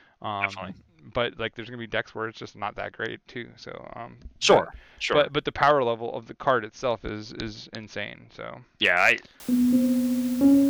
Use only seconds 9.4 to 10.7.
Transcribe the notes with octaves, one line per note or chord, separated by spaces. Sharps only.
B3
C4
C#4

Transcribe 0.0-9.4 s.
Um, Definitely. But like, there's gonna be decks where it's just not that great too. So um, sure, sure. but but the power level of the card itself is is insane. So yeah, I